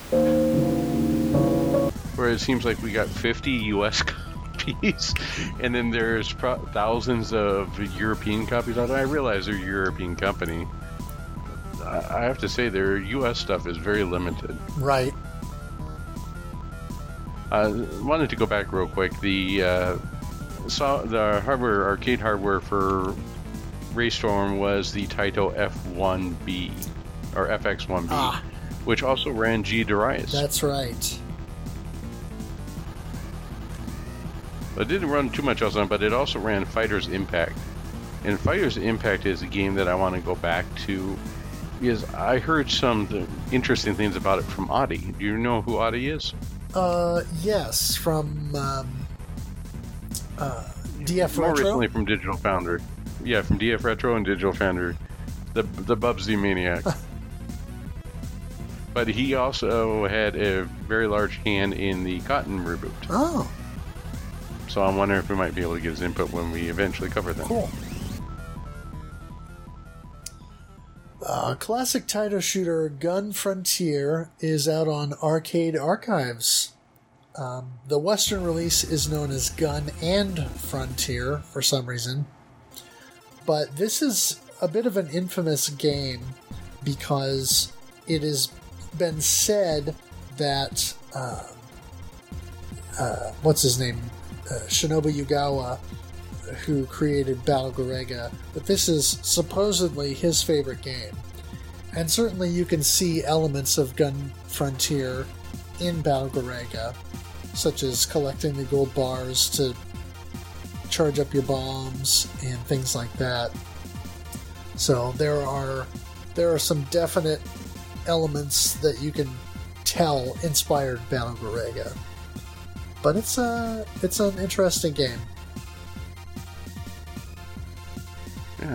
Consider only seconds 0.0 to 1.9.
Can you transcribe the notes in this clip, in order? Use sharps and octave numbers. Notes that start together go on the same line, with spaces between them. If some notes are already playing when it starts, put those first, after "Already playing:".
D#2 C5
C#3 E3
D#2
C#3 E3 C#5
C#5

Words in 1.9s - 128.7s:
where it seems like we got 50 US copies, and then there's pro- thousands of European copies. I realize they're a European company. I I have to say, their US stuff is very limited. Right. Uh, wanted to go back real quick. The uh, saw the hardware arcade hardware for Raystorm was the Taito F1B or FX1B, Ah. which also ran G Darius. That's right. It didn't run too much else on, but it also ran Fighter's Impact. And Fighter's Impact is a game that I want to go back to because I heard some interesting things about it from Audi. Do you know who Audi is? Uh, yes, from um, uh, DF More Retro. More recently from Digital Foundry. Yeah, from DF Retro and Digital Foundry. The the Bubsy Maniac. but he also had a very large hand in the Cotton reboot. Oh, So I'm wondering if we might be able to get his input when we eventually cover them. cool. Uh, classic title shooter Gun Frontier is out on Arcade Archives. Um, the Western release is known as Gun and Frontier for some reason. But this is a bit of an infamous game because it has been said that uh, uh, what's his name, Shinobu Yagawa, who created Battle Garegga, that this is supposedly his favorite game. And certainly you can see elements of Gun Frontier in Battle Garegga. such as collecting the gold bars to charge up your bombs and things like that. So there are there are some definite elements that you can tell inspired Battle Garegga. But it's a it's an interesting game. Yeah,